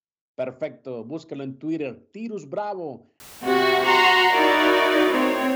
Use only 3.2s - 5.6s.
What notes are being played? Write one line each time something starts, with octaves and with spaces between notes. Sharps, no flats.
C3 F#4
F#4 A#5 C6
D#4 E4 F#4 A#4 D5
C4 C#5